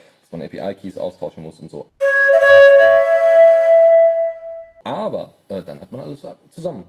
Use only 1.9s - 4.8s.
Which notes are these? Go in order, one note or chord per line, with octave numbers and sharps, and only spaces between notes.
C#5
E5
C#5
E5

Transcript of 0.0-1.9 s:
dass man API-Keys austauschen muss und so.